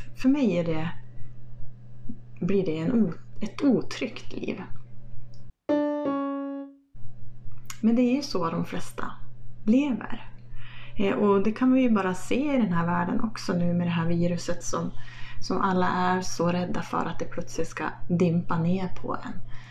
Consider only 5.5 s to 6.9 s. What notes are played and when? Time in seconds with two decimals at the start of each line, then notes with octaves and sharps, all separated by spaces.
5.69 D4
6.05 C#4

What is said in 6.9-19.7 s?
Men det är ju så de flesta lever. Eh, och det kan vi ju bara se i den här världen också nu med det här viruset som, som alla är så rädda för att det plötsligt ska dimpa ner på en.